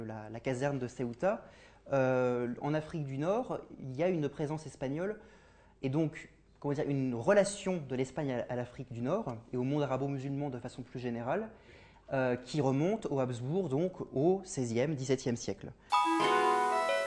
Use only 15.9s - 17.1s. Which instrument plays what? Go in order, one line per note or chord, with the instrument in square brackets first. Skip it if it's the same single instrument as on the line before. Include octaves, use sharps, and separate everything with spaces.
[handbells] G#5 B5 D#6
[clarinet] E4
[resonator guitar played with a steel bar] G#3 B3 F#4 [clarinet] F4
[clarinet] E5
[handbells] C#5